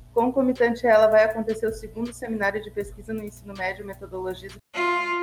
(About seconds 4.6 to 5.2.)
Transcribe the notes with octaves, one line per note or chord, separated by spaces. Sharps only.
F4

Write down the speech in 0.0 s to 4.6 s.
Concomitante a ela vai acontecer o segundo seminário de pesquisa no ensino médio, metodologias e